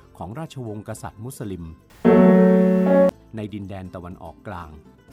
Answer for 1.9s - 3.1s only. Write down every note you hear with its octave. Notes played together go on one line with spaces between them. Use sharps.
F#3 A3
C#4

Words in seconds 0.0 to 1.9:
ของราชวงศ์กษัตริย์มุสลิม